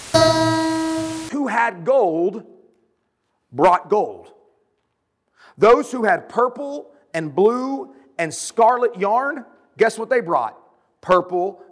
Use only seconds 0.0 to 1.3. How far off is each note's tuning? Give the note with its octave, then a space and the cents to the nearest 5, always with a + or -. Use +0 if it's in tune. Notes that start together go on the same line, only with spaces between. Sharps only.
E4 -45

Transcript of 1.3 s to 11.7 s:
who had gold brought gold. Those who had purple and blue and scarlet yarn, guess what they brought? Purple